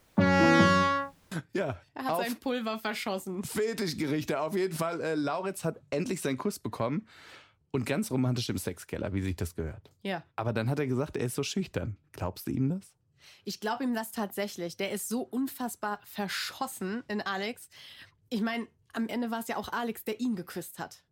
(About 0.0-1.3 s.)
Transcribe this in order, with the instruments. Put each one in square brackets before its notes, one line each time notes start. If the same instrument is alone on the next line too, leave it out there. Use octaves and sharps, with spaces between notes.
[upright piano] F#2 [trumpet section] C#4
[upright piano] E3 B3
F#2